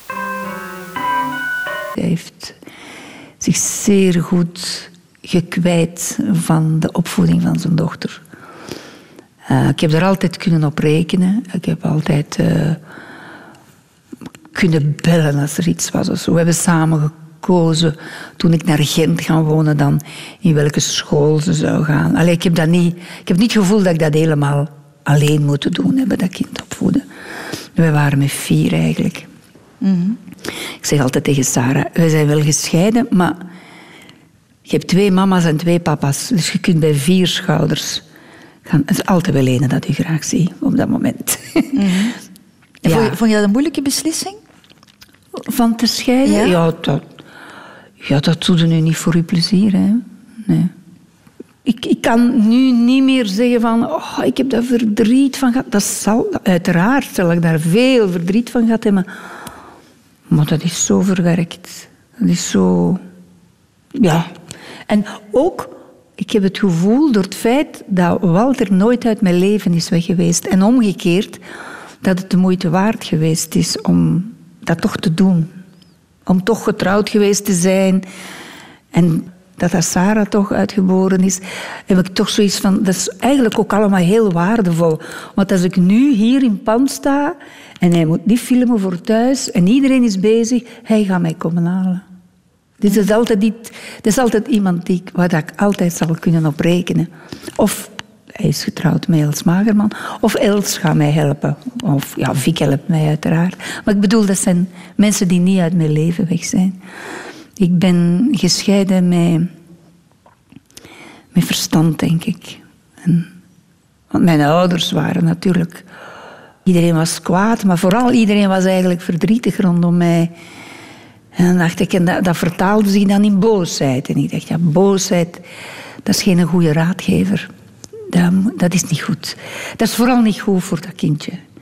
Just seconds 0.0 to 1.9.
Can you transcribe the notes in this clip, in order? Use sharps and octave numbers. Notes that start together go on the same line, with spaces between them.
G3 C5
F3 F#3 C#5
D3 C4 G5 B5
F#5
F#4 D5 D#5 C6 C#6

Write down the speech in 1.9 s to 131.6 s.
Hij heeft zich zeer goed gekwijt van de opvoeding van zijn dochter. Uh, ik heb er altijd kunnen op rekenen. Ik heb altijd uh, kunnen bellen als er iets was. Zo. We hebben samen gekozen toen ik naar Gent ga wonen, dan in welke school ze zou gaan. Allee, ik, heb dat niet, ik heb niet het gevoel dat ik dat helemaal alleen moet doen, hebben, dat kind opvoeden. We waren met vier eigenlijk. Mm Ik zeg altijd tegen Sarah, we zijn wel gescheiden, maar je hebt twee mama's en twee papa's. Dus je kunt bij vier schouders gaan. Het is altijd wel ene dat u graag ziet op dat moment. Mm ja. vond, je, vond, je, dat een moeilijke beslissing? Van te scheiden? Ja, ja dat, ja, dat doet nu niet voor uw plezier. Hè? Nee. Ik, ik kan nu niet meer zeggen van... Oh, ik heb daar verdriet van gehad. Dat zal, uiteraard zal ik daar veel verdriet van gehad hebben. Maar dat is zo verwerkt. Dat is zo... Ja. En ook, ik heb het gevoel door het feit dat Walter nooit uit mijn leven is weg geweest. En omgekeerd, dat het de moeite waard geweest is om dat toch te doen. Om toch getrouwd geweest te zijn. En dat dat Sarah toch uitgeboren is, heb ik toch zoiets van, dat is eigenlijk ook allemaal heel waardevol. Want als ik nu hier in Pan sta en hij moet niet filmen voor thuis en iedereen is bezig, hij gaat mij komen halen. Dit is altijd, is altijd iemand die, waar ik altijd zal kunnen op rekenen. Of hij is getrouwd met Els Magerman. Of Els gaat mij helpen. Of ja, Vic helpt mij uiteraard. Maar ik bedoel, dat zijn mensen die niet uit mijn leven weg zijn. Ik ben gescheiden met, met verstand, denk ik. En, want mijn ouders waren natuurlijk... Iedereen was kwaad, maar vooral iedereen was eigenlijk verdrietig rondom mij. En dan dacht ik, en dat, dat vertaalde zich dan in boosheid. En ik dacht, ja, boosheid, dat is geen goede raadgever. Dat, dat is niet goed. Dat is vooral niet goed voor dat kindje.